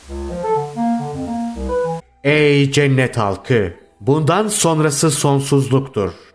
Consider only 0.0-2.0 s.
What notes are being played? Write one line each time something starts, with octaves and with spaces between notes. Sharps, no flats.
C#2
F3
A4
D3
A#3
D3
F2
A#3
C2
B4
E3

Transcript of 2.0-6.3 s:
Ey cennet halkı! Bundan sonrası sonsuzluktur.